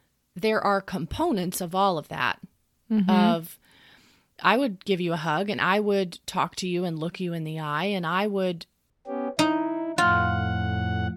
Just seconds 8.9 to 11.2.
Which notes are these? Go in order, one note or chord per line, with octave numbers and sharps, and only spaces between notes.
B3 C#4 G4
D#4 E4
F2 A2 F4 F#5